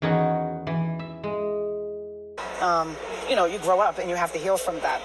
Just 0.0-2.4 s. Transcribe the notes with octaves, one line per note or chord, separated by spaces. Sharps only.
E2 D#3 C#4 D#4 F#4
E3
E5
G#3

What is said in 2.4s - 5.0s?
um, you know, you grow up and you have to heal from that.